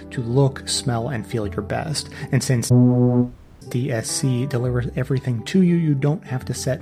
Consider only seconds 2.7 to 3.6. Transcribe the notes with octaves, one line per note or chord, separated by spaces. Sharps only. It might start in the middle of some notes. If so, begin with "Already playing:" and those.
Already playing: B2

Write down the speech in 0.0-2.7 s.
to look, smell, and feel your best. And since